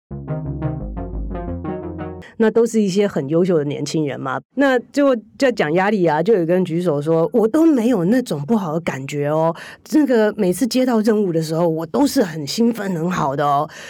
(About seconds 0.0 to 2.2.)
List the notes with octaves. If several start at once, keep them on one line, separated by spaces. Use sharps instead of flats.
C#2
C3 D#3
C#2
C3 D#3
G#1
F#2 F3
G#1
F#2 F3
F2
D#3 F#3
F2
D#3 F#3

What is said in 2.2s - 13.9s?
那都是一些很优秀的年轻人嘛。那就在讲压力啊，就有一个人举手说，我都没有那种不好的感觉哦。这个每次接到任务的时候，我都是很兴奋、很好的哦。